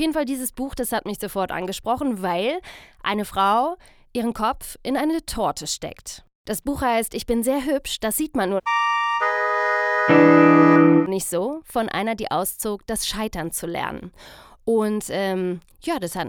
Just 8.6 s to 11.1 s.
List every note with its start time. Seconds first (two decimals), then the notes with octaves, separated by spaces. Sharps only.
8.66 A#5 D6
9.21 G#4 B4 D#5
10.09 E3 D4